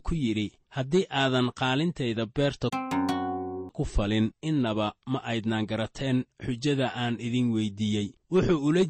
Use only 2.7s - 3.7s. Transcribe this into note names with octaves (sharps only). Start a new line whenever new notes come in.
C4
F#2
F#4